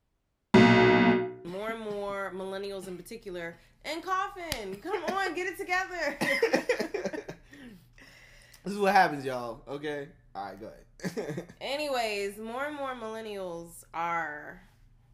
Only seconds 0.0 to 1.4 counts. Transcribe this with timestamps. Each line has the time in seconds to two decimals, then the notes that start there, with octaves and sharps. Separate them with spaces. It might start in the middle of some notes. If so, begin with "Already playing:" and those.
0.54 B1 A#2